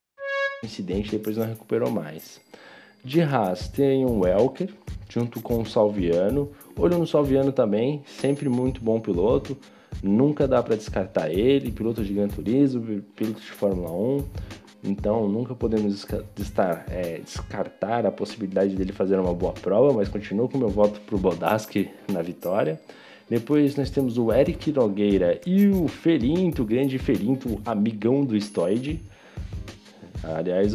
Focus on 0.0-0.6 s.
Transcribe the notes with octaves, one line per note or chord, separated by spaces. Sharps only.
C#5